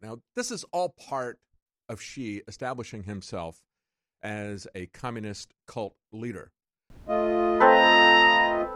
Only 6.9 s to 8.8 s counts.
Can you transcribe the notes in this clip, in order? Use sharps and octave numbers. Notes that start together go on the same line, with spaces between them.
A3 F4 D#5
C4 A4 B4 A#5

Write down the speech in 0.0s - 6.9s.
Now, this is all part of Xi establishing himself as a communist cult leader.